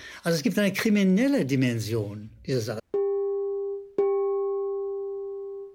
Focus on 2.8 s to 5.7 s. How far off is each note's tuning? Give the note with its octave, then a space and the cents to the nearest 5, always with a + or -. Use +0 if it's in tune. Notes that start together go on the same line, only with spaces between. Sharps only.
G4 +25
G4 +15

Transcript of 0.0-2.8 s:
Also es gibt eine kriminelle Dimension dieser Sache.